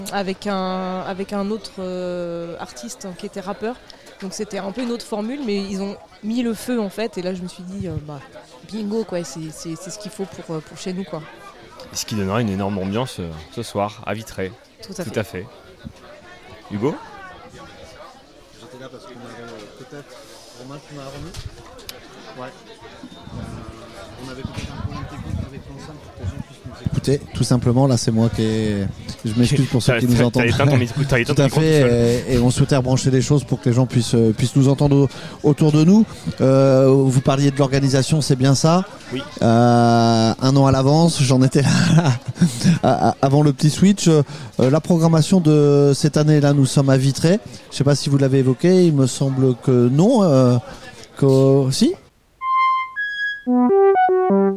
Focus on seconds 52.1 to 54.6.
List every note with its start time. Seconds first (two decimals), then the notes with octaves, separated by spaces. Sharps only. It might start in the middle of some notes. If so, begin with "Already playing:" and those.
52.41 C6
52.96 G#6
53.46 B3
53.69 G4
53.95 F#5
54.09 F#4
54.30 G3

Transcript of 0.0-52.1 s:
avec, un, avec un autre euh, artiste hein, qui était rappeur. Donc c'était un peu une autre formule, mais ils ont mis le feu en fait. Et là, je me suis dit, euh, bah, bingo, quoi. C'est c'est- c'est ce qu'il faut pour, euh, pour chez nous, quoi. Ce qui donnera une énorme ambiance euh, ce soir à Vitré. Tout à fait. Hugo? J'étais là parce qu'on avait peut-être. Romain, remis? Ouais. on avait peut-être un problème technique avec l'enceinte pour que les gens Tout simplement, là, c'est moi qui ai. Je m'excuse pour ceux qui nous entendent. ton Tout à fait. Et, et on souhaitait rebrancher les choses pour que les gens puissent, euh, puissent nous entendre au- autour de nous. Euh, vous parliez de l'organisation, c'est bien ça? Oui. Euh, un an à l'avance, j'en étais là avant le petit switch. Euh, la programmation de cette année-là, nous sommes à Vitré. Je sais pas si vous l'avez évoqué, il me semble que non. que si?